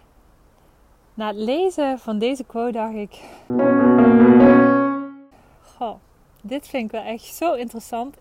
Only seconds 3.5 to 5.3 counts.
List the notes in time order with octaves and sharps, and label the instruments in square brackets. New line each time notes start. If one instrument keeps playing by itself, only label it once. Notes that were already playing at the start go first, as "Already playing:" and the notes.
Already playing: [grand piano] B2
C#4
B2
A#3
B2
C#4